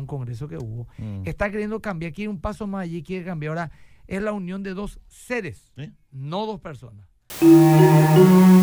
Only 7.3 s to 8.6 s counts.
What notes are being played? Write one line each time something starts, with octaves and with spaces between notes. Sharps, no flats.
D#3 E4
F#4
F#3 F#4